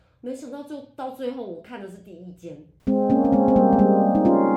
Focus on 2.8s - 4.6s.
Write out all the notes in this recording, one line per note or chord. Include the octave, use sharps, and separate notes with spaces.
G#3 C4
A#3 C#4
C#4
G#3 C4
C4
G3 A#3
G#3
G3 A#3
D#4
C#4 F4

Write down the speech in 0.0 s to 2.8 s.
没想到就到最后，我看的是第一间，